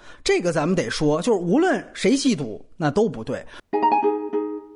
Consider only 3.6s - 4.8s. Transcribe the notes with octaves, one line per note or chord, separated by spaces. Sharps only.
D#4 G#4 G#5
A#5
G#5
D#4 G#4
D#4 G#4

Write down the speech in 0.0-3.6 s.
这个咱们得说，就是无论谁吸毒，那都不对；